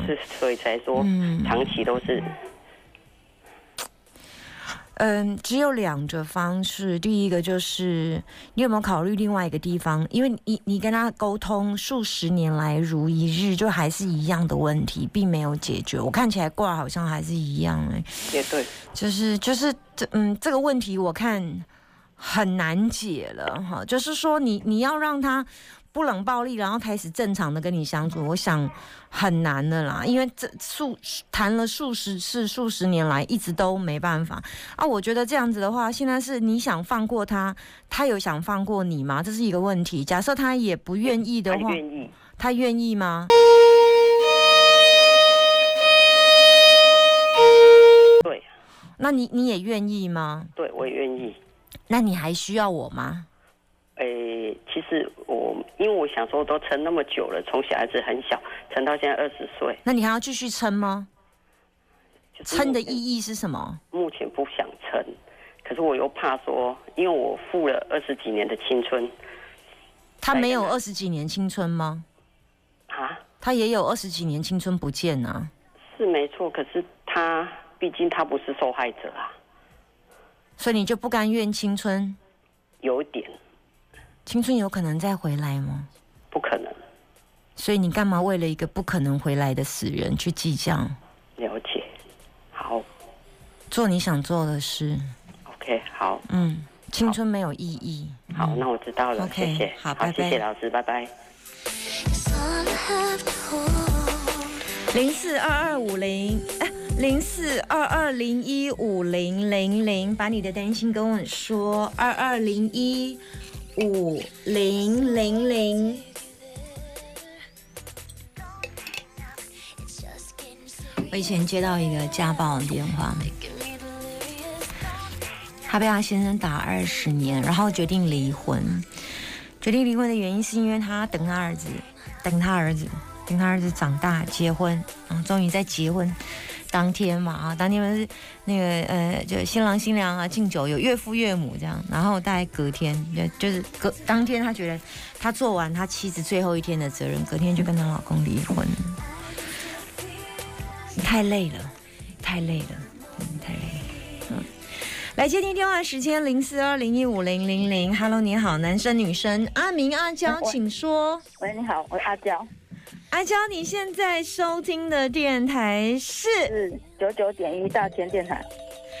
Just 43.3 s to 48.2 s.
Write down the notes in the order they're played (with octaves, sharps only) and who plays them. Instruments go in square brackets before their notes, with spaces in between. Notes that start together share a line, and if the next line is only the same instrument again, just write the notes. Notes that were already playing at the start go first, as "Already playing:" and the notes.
Already playing: [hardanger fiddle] A#4
D#5
D#5
A#4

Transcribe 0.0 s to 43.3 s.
就是所以才说嗯长期都是嗯，只有两个方式。第一个就是你有没有考虑另外一个地方？因为你你跟他沟通数十年来如一日，就还是一样的问题，并没有解决。我看起来挂好像还是一样哎、也对，就是就是这嗯这个问题我看很难解了哈。就是说你你要让他不冷暴力，然后开始正常的跟你相处，我想很难的啦，因为这数谈了数十次、数十年来一直都没办法啊。我觉得这样子的话，现在是你想放过他，他有想放过你吗？这是一个问题。假设他也不愿意的他话，愿意，他愿意吗？